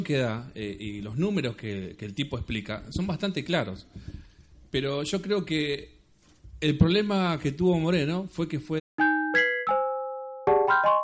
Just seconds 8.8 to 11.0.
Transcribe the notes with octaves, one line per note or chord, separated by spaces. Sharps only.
D#4 G#5 G6
B4 G#6 B6 C7 F#7
C5 G#5 E6
G4 G#4 D5 F#5 A5
G5 B5 C6 F6 G6
D#5 G#5 C6 C#6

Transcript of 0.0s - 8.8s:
que da eh, y los números que, el tipo explica son bastante claros. Pero yo creo que el problema que tuvo Moreno fue que fue